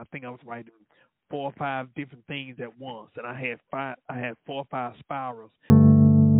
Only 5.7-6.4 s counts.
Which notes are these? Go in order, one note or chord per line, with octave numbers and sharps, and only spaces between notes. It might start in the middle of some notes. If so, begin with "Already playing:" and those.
Already playing: G2 D3 A3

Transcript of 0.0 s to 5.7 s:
I think I was writing four or five different things at once, and I had five, I had four or five spirals,